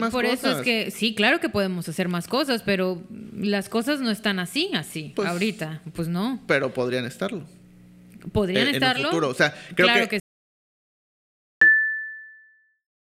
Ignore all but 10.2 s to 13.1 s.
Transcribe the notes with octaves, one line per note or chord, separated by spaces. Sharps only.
A6